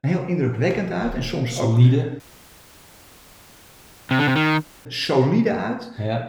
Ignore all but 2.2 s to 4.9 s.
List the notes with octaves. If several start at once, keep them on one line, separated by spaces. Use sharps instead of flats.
C3
D3
C3
D#3